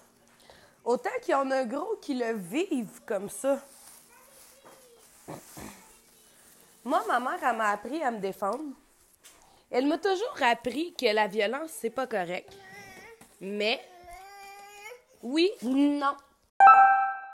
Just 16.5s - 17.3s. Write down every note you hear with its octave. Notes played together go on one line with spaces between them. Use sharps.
G5
E6
G5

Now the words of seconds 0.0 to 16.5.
Autant qu'il y en a gros qui le vivent comme ça. Moi, ma mère, elle m'a appris à me défendre. Elle m'a toujours appris que la violence, c'est pas correct. Mais, oui, non.